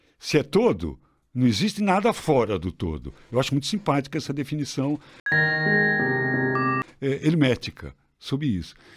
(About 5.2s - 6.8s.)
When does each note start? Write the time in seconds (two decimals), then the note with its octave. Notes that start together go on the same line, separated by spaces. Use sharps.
5.26 G#6
5.31 D#3 A#6
5.66 G#3
5.99 C3
6.34 C3
6.55 D6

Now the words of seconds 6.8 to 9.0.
é, hermética sobre isso.